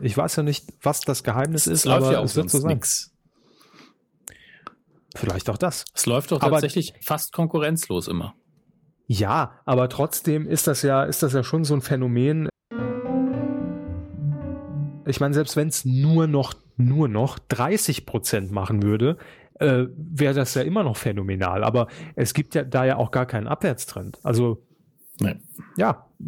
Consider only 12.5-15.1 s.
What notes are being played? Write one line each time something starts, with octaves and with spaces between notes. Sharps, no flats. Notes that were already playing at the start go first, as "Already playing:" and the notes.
A#3
A#2 B3
F3 A3 C4 C#4
C#4
A#2 D4
F3 A3 C#4
F2
F#3
D3
D4
F2 C#4
D3 F#3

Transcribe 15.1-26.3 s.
Ich meine, selbst wenn es nur noch, nur noch 30 Prozent machen würde, äh, wäre das ja immer noch phänomenal. Aber es gibt ja da ja auch gar keinen Abwärtstrend. Also Nee. ja,